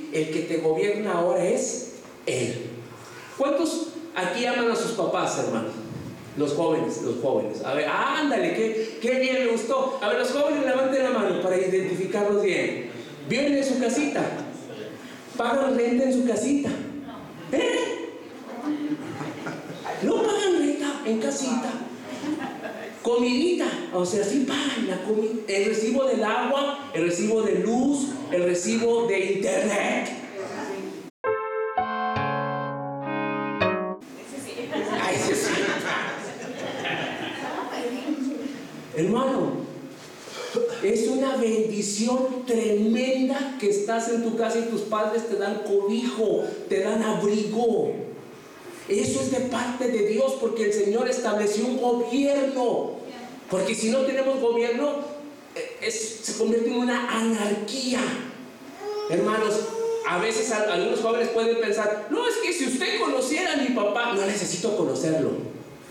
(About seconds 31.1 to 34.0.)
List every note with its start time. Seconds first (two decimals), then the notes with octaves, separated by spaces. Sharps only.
31.24 A4 C5
31.77 A3 C5 F#5
32.16 C#3
33.03 G#3 D#4
33.61 F#3 D#5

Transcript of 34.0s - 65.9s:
Ay, sí, sí. Hermano, es una bendición tremenda que estás en tu casa y tus padres te dan cobijo, te dan abrigo. Eso es de parte de Dios porque el Señor estableció un gobierno. Porque si no tenemos gobierno, eh, se convierte en una anarquía. Hermanos, a veces algunos jóvenes pueden pensar, no, es que si usted conociera a mi papá, no necesito conocerlo.